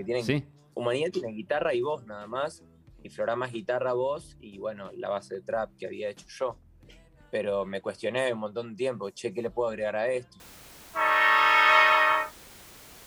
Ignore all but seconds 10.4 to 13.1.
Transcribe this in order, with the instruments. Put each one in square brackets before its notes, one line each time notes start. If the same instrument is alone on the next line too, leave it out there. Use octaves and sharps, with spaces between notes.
[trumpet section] G3 D#4 A4 C#5 D#5 C#6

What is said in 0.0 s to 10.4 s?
Que tienen. Humanidad tiene guitarra y voz nada más, y Florama es guitarra, voz y bueno, la base de trap que había hecho yo. Pero me cuestioné un montón de tiempo, che, ¿qué le puedo agregar a esto?